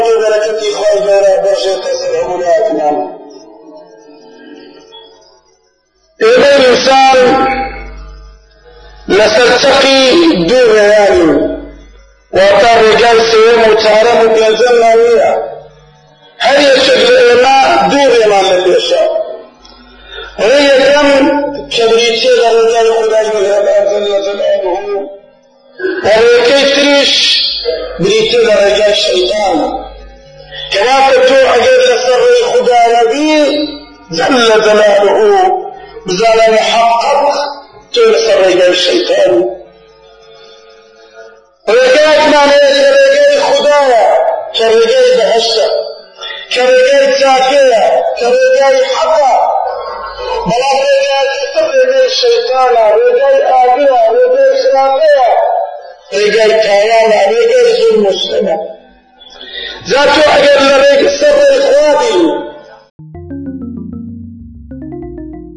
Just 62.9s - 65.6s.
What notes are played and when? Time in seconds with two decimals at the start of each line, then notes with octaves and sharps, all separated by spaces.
62.99 D#3
63.14 F2 F4
63.30 D#3 C#4
63.46 F#3 C4
63.62 F2 A#3
63.77 F3 G#3
63.93 F#2 A#3
64.09 F#2
64.24 F#2
64.40 C#2
64.55 C#2
64.71 C#3 C4
64.82 D#4
64.87 C#3
64.92 F4
65.02 A#1 F4
65.18 A#1 D#4
65.33 F3 F4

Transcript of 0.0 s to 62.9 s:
وبركاته جولا برشة سلام الله إذا الإنسان لستقي دون يعني. وكان رجال سيوم وتعرف بينزلنا ويا هل يشكل إيمان دون إيمان لليشاء هي كم كبريتي لرجال خداج من هذا جل جلاله وهي كيف تريش بريتي لرجال الشيطان كما فتوى أجل سر خدا نبي جل جلاله بزال محقق تنسى رجال الشيطان. رجال ما ليس رجال خدايا كرجال بهشة كرجال زاكية كرجال حقا. بلا رجال كسر رجال الشيطان رجال آبية رجال خلافية رجال كيانا رجال ظلم مسلمة. ذاتو أجل رجال سر إخواني.